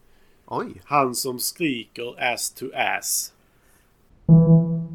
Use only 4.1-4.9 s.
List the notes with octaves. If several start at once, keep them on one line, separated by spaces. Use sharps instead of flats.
E3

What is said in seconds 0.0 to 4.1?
Oj, Han som skriker ass to ass.